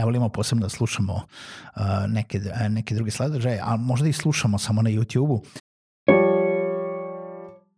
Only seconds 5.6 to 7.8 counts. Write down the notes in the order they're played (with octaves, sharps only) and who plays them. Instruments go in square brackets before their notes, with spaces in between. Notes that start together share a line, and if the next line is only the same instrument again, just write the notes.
[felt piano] F3 G3 [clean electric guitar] C#5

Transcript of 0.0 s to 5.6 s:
volimo posebno da slušamo neke, neke druge sadržaje, a možda i slušamo samo na YouTube-u.